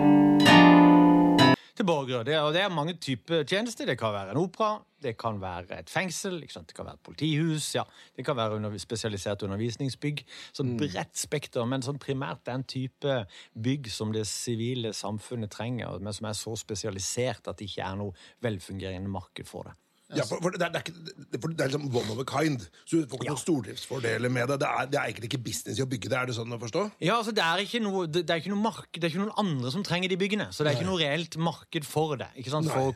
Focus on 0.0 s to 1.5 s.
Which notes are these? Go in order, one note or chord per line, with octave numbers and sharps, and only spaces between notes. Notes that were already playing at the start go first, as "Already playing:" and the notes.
Already playing: D3 G3 A#3 D4
B5
F3 G#3 B3 D4 A#5
C3 B5